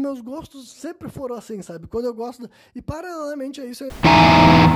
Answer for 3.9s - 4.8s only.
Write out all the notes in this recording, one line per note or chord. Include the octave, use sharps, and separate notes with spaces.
E2 E3 D#4 E5 G#5 A#5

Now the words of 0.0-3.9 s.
meus gostos sempre foram assim, sabe? Quando eu gosto. E paralelamente a isso, eu